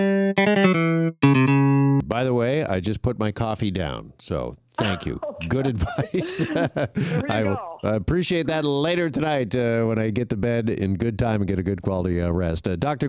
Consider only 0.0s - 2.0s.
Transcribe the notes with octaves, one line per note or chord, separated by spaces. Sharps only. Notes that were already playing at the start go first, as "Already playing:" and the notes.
Already playing: G3
G3
G#3
G3
F#3
E3
C#3
C3
C#3